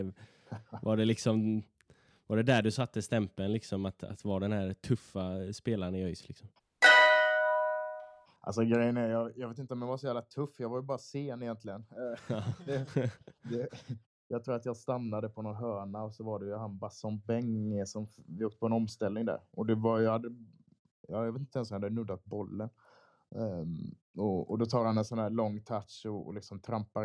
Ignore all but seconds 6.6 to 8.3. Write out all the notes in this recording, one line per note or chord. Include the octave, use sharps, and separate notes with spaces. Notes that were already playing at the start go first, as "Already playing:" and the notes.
D#5 F#5 B5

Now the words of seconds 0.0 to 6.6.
Eh, var det liksom var det där du satte stämpeln, liksom, att, att vara den här tuffa spelaren i ÖIS? Liksom?